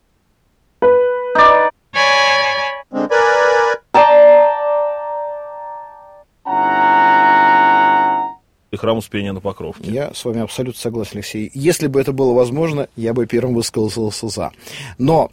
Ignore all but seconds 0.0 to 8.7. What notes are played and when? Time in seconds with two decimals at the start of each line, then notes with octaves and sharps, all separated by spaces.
0.82 B4
1.35 D#4 D5
1.95 C#5 D5 G#5 B5
2.93 D3 G#3 C4
3.11 A#4 B4 D5 G#5 B5
3.94 D5 G5 A5 A#5
6.47 G1 C#4 E4 F#5 A#5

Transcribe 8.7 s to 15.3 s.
и храм Успения на Покровке. Я с вами абсолютно абсолютно согласен, Алексей. Если бы это было возможно, я бы первым высказался за. Но